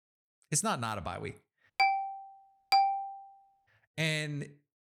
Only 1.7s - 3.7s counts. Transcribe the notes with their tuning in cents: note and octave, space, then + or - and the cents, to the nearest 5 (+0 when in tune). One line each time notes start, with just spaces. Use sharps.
G5 -5
G5 +5